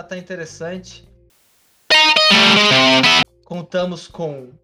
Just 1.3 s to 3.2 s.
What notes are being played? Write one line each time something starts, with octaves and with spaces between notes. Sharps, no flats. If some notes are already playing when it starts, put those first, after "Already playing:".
D#5 A#5
D#5
G3 A3
G#3
C3
B3 E5